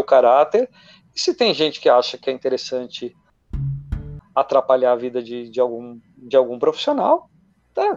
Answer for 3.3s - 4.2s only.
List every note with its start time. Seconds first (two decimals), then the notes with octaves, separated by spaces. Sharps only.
3.53 C#3
3.92 D3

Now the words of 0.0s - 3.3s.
caráter, e se tem gente que acha que é interessante